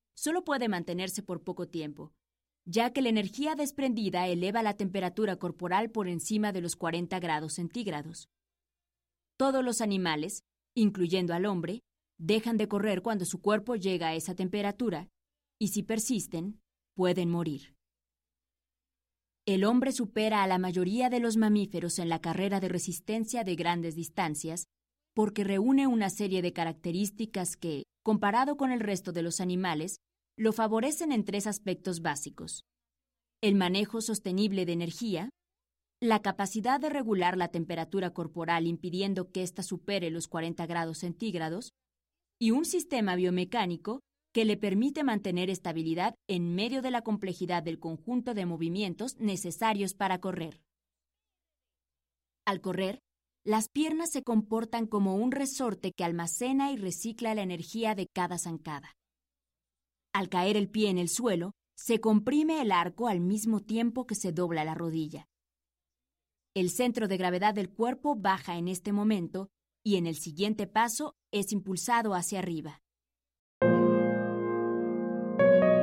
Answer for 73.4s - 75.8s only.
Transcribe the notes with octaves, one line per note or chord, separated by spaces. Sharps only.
A#2 F3 G#3 C5
B2 F#3 C#5
D#5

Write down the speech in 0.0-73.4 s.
solo puede mantenerse por poco tiempo, ya que la energía desprendida eleva la temperatura corporal por encima de los 40 grados centígrados. Todos los animales, incluyendo al hombre, dejan de correr cuando su cuerpo llega a esa temperatura, y si persisten, pueden morir. El hombre supera a la mayoría de los mamíferos en la carrera de resistencia de grandes distancias porque reúne una serie de características que, comparado con el resto de los animales, lo favorecen en tres aspectos básicos. El manejo sostenible de energía, la capacidad de regular la temperatura corporal impidiendo que ésta supere los 40 grados centígrados, y un sistema biomecánico que le permite mantener estabilidad en medio de la complejidad del conjunto de movimientos necesarios para correr. Al correr, las piernas se comportan como un resorte que almacena y recicla la energía de cada zancada. Al caer el pie en el suelo, se comprime el arco al mismo tiempo que se dobla la rodilla. El centro de gravedad del cuerpo baja en este momento y en el siguiente paso es impulsado hacia arriba.